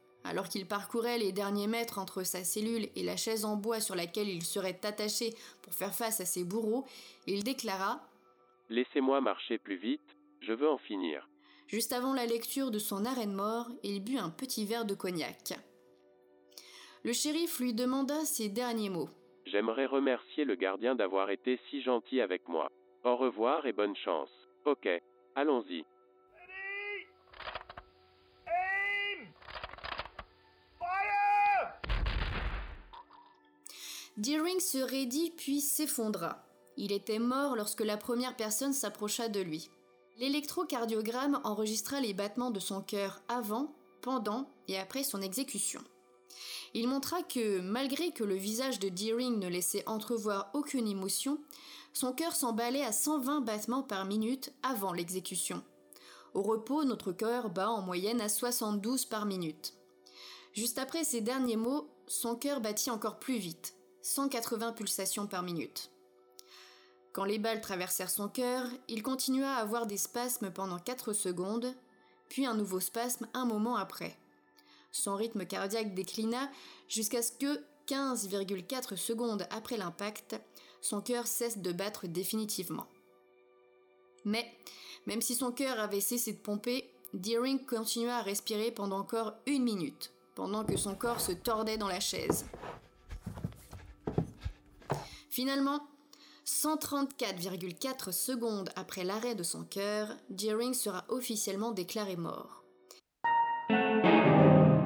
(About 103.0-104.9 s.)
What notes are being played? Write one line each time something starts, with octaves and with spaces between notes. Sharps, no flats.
A#5
A3 C4 F#5
F#3 D#4 E4 G#4 D#5
G2 C3 D#3 G4 D5
C4 D#5